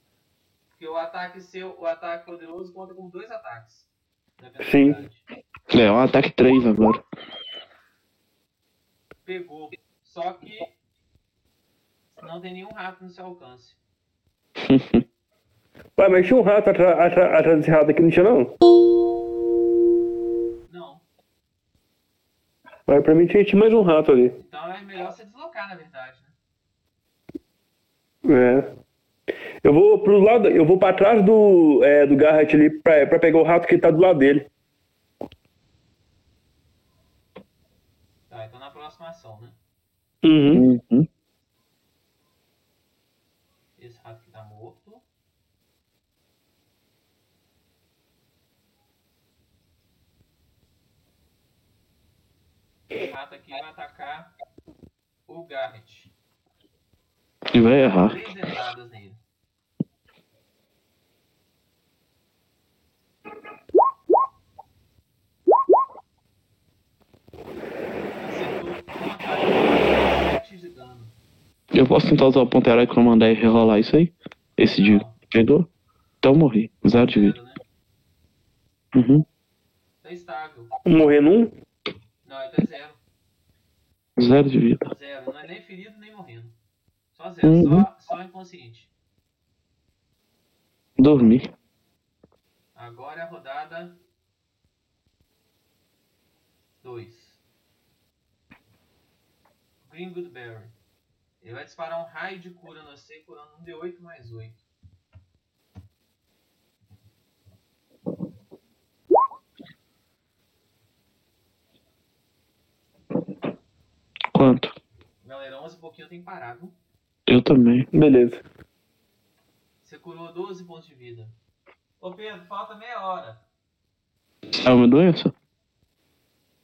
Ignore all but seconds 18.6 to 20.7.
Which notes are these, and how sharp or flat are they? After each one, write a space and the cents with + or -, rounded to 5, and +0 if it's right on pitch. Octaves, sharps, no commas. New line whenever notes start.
F4 -10 A#4 +5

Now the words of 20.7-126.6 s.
Não. Mas pra mim tinha, tinha mais um rato ali. Então é melhor você deslocar, na verdade, né? É. Eu vou pro lado, eu vou pra trás do, é, do Garrett ali pra, pra pegar o rato que tá do lado dele. Tá, então na próxima ação, né? Uhum. Uhum. Esse rato que tá morto. Esse rato aqui vai atacar o Garrett. E vai errar. Três entradas nele. Eu posso tentar usar o ponto herói que eu mandar e rerolar isso aí? Esse de pegou? Então eu morri. Zero de vida. Uhum. Tá estável. Morrendo um? Não, ele tá zero. Zero de vida. Zero. Não é nem ferido nem morrendo. Só zero. Uhum. Só, só inconsciente. Dormi. Agora é a rodada 2. Green Goodberry. Ele vai disparar um raio de cura no você, curando um D8 mais 8. Quanto? Galera, 11 e pouquinho que parar, viu? Eu também. Beleza. Você curou 12 pontos de vida. Ô Pedro, falta meia hora. Saiu minha doença?